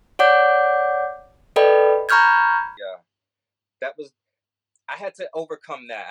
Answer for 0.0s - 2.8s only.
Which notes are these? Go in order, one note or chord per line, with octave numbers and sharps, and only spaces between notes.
C#5 D5 F#5 D6 G6
A4 B4 D5 D#5 G5 B5
A#5 B5 C#6 F6 G6 G#6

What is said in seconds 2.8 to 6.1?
uh, that was I had to overcome that.